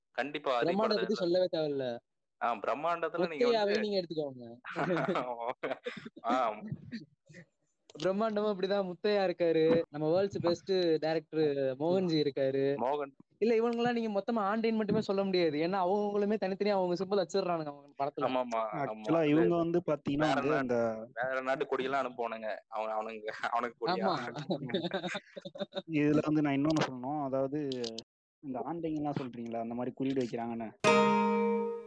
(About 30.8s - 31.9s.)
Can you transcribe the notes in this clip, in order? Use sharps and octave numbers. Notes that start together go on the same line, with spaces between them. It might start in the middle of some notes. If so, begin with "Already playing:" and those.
G#3 A#4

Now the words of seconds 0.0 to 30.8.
கண்டிப்பா அதே பிரம்மாண்ட பத்தி சொல்லவே தேவையில்ல. ஆ பிரம்மாண்டத்துல நீங்க நீங்க எடுத்துக்கோங்க. பிரம்மாண்டமும் அப்படிதான். முத்தையா இருக்காரு. நம்ம வேர்ல்ட்ஸ் பெஸ்ட் டைரக்டர் மோகன்ஜி இருக்காரு. மோகன் இல்ல இவங்க எல்லாம் நீங்க மொத்தமா ஆண்டின் மட்டுமே சொல்ல முடியாது. ஏன்னா அவங்களுமே தனித்தனியா அவங்க சிம்பிள் வச்சிடுறானுங்க அவங்க படத்துல. ஆமா ஆமா ஆமா. ஆக்சுவலா இவங்க வந்து பாத்தீங்கன்னா அந்த வேற நாட்டு கொடியெல்லாம் அனுப்புவானுங்க. அவன் அவனுங்க அவனுக்கு கொடியா. இதுல வந்து நான் இன்னொன்னு சொல்லணும். அதாவது இந்த ஆண்டைங்கெல்லாம் சொல்றீங்களா அந்த மாதிரி குறியீடு வைக்கிறாங்கன்னு.